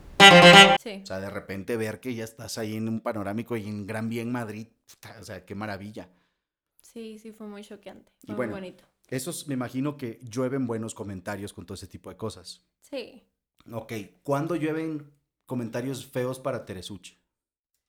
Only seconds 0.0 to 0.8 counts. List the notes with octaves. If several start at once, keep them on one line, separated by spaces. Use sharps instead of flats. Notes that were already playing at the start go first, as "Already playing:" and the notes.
G3
F3
F3
G3